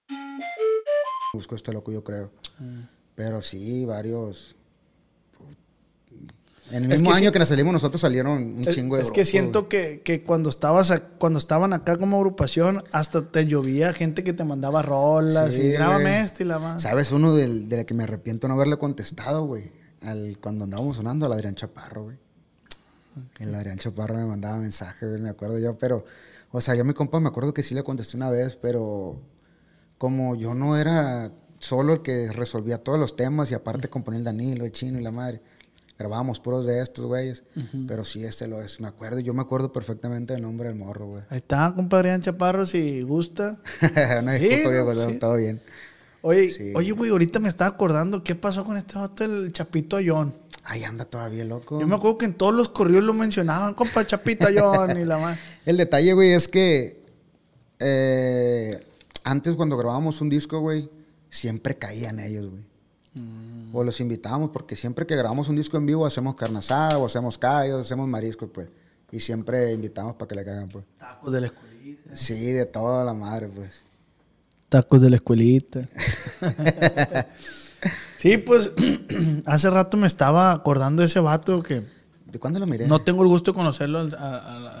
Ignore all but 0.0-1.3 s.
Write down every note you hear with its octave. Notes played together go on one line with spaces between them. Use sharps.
C#4
F5
A4
D5
C6
C6